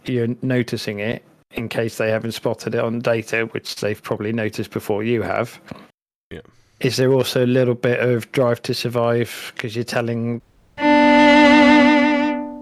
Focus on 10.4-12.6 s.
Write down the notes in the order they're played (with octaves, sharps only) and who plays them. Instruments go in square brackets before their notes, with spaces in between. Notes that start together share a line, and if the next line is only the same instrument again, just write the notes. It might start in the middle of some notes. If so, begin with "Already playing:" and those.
[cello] B3 D4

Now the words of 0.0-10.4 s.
you're noticing it in case they haven't spotted it on data, which they've probably noticed before you have. Yeah. Is there also a little bit of drive to survive because you're telling